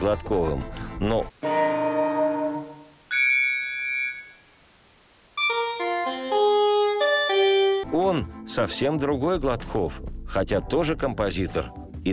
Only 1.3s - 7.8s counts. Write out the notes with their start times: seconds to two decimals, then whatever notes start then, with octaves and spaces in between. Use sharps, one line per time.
1.43 D3 A#4 D#5
3.11 F#6 G#6 C#7 D7
5.37 D6
5.49 A#4
5.80 F4
6.06 C4
6.31 G#4
7.00 D5
7.29 G4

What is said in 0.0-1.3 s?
Гладковым. Но